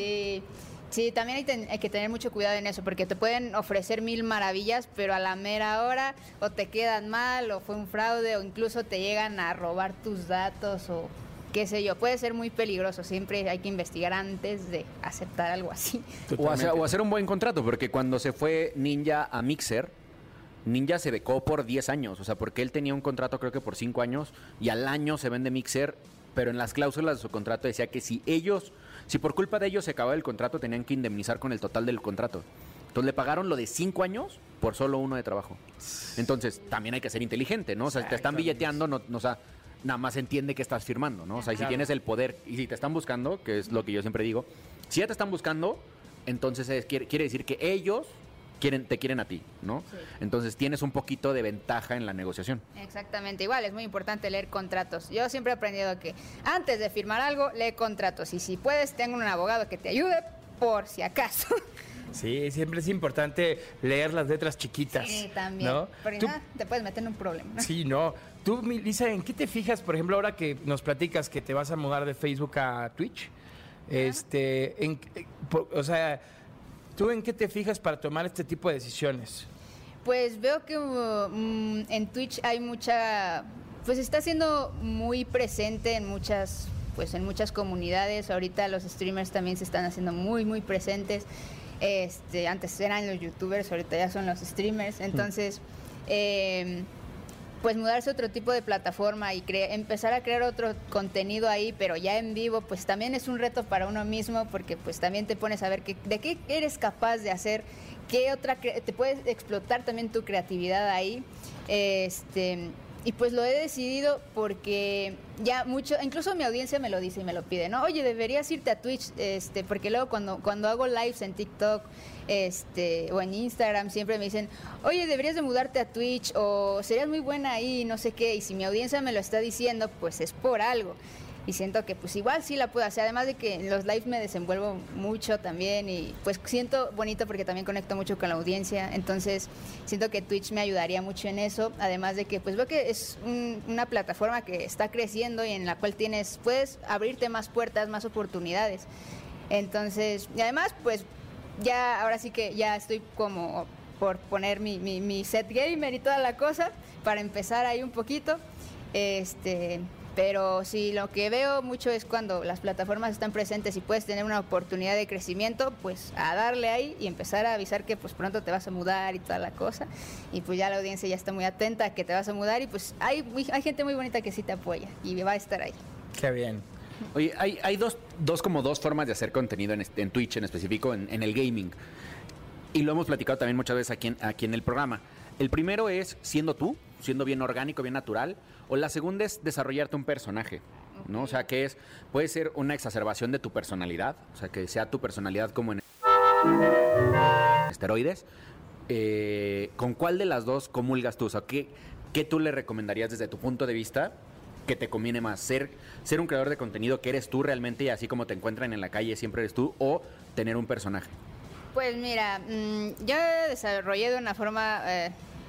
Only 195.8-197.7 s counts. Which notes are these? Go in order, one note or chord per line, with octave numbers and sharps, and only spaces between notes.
G4 B4 D#5 A5 A#5 E6
D#3 G#3 C#4 E4
F4 B4 D5 D#5
F2 G#2 B2 F#4 D5 D#5
B2 D3 D#3 C5 D5 A#5